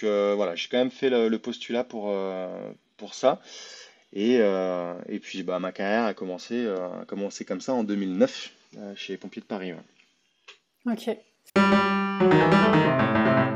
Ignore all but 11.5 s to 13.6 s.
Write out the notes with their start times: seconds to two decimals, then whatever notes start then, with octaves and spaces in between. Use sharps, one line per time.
11.56 G3
11.72 G3
12.20 F#3
12.31 D#3
12.40 E3
12.52 G3
12.62 A3
12.73 D#3
12.84 C3
12.99 A2
13.15 A2
13.25 C3
13.37 A2